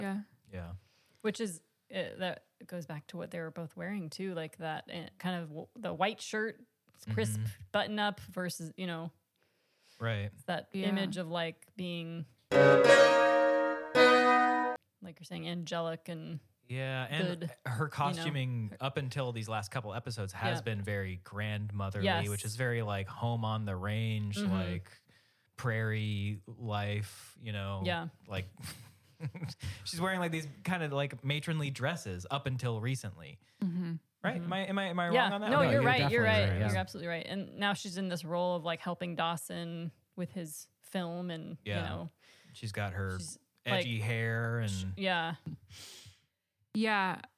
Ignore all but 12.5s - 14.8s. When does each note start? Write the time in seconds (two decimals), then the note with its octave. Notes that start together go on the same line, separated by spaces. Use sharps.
12.52 G2 C#3
12.84 A#3 D#4 C#5
13.95 B3 D#4